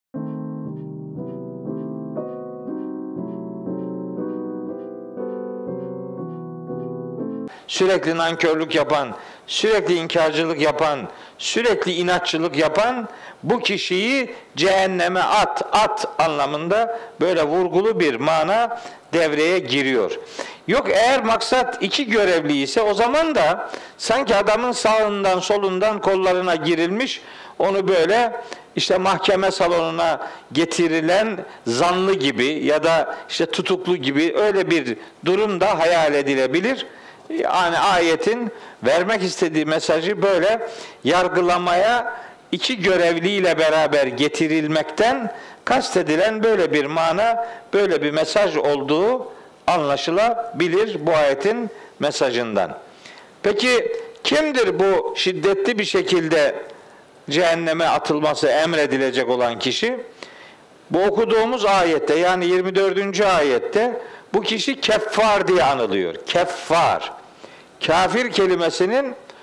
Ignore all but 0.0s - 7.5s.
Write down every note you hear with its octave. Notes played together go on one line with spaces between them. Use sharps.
D#3 A3 C4
C3 D#3 G3
C3 F#3 B3 E4
D#3 A3 C4 E4 G4
B3 F#4 C5 D#5
G3 C4 D#4 F#4
C3 F#3 A3 E4
C3 F#3 C4 D#4 A4
G3 B3 D#4 F#4
B3 E4 G4 C5
G3 B3 F#4 A4 C5
C3 F#3 B3 F#4 C5
E3 B3 F#4
C3 E3 B3 F#4
A3 C4 D#4 A4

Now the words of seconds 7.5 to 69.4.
sürekli nankörlük yapan, sürekli inkarcılık yapan, sürekli inatçılık yapan bu kişiyi cehenneme at, at anlamında böyle vurgulu bir mana devreye giriyor. Yok eğer maksat iki görevli ise o zaman da sanki adamın sağından solundan kollarına girilmiş onu böyle işte mahkeme salonuna getirilen zanlı gibi ya da işte tutuklu gibi öyle bir durum da hayal edilebilir. Yani ayetin vermek istediği mesajı böyle yargılamaya iki görevliyle beraber getirilmekten kastedilen böyle bir mana, böyle bir mesaj olduğu anlaşılabilir bu ayetin mesajından. Peki kimdir bu şiddetli bir şekilde cehenneme atılması emredilecek olan kişi? Bu okuduğumuz ayette yani 24. ayette bu kişi keffar diye anılıyor. Keffar. Kafir kelimesinin